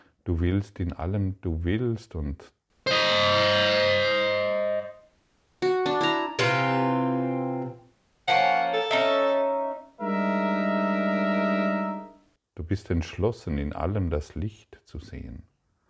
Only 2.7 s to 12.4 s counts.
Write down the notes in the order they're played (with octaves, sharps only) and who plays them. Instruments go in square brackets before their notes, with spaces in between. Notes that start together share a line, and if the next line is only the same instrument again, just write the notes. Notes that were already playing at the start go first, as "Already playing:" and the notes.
[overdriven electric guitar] C5 D#5
[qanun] F#4
D4
E4 A#5
[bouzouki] C3 E3 C4 F4
[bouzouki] F3 A#3 C#4 [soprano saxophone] F#5
[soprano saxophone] A4
[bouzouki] C#4 D#4 E5
[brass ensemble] G3 G#3 D4 D#4 A#4 E5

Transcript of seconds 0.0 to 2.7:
du willst in allem, du willst und